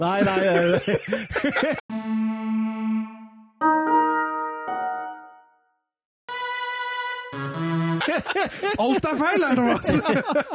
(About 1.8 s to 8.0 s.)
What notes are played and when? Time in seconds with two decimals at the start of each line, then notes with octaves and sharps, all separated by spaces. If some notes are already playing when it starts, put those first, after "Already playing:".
1.90 A3
3.61 D#4
3.87 A#4
4.68 F#5
6.29 B4
7.33 C#3
7.54 E3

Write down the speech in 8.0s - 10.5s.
Alt er feil her, Thomas!